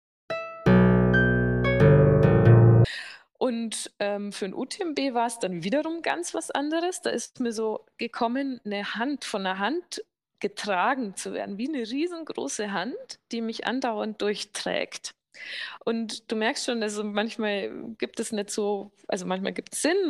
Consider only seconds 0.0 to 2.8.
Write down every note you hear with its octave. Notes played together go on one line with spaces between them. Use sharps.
E5
B1
G6
C#5
G1
A#1
A#2